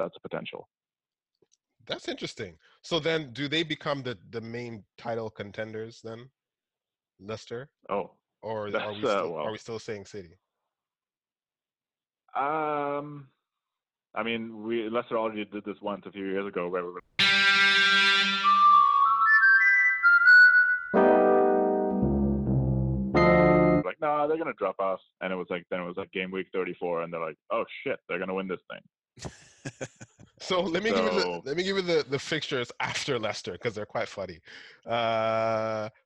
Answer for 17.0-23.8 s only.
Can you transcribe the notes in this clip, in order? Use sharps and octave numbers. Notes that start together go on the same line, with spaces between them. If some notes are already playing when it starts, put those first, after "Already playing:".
G3
D6
C#6
E6
A6
G6
B6
F6
F#6
G3 A3 B3 D#4 G4
C#2
C2
D2 D3 F3 A4 D#5 C7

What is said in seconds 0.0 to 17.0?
That's a potential. That's interesting. So then, do they become the the main title contenders then, Leicester? Oh, or are we, still, uh, well, are we still saying City? Um, I mean, we Leicester already did this once a few years ago where we were